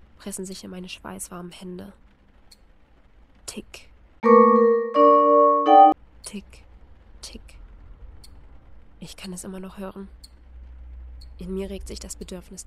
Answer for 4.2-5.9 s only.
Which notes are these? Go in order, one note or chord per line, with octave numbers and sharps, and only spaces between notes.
A3 A#3 A#4 B4 C#6 D6
A#4
D4 A#4 D5 C#6
D#4 A4 D5 F#5 G5